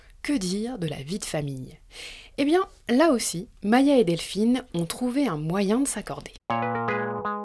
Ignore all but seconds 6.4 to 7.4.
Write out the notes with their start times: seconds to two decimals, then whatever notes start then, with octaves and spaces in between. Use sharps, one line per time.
6.50 A#2 C#5
6.62 B4
6.75 A#4
6.88 G#3 G#4 B4
7.25 G#3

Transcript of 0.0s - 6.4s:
que dire de la vie de famille? Eh bien, là aussi, Maya et Delphine ont trouvé un moyen de s'accorder.